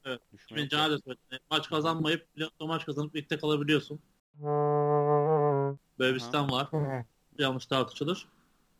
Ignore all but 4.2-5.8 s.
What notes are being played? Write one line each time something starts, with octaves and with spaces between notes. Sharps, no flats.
D3
D#3
D3
C#3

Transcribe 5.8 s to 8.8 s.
Böyle bir sistem var. Yanlış tartışılır.